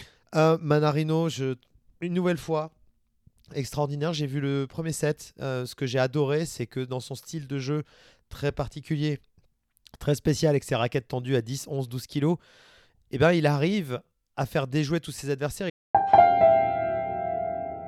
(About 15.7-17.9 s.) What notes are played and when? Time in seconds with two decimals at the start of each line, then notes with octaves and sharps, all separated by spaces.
15.95 G5
16.13 G5
16.18 F5
16.41 E5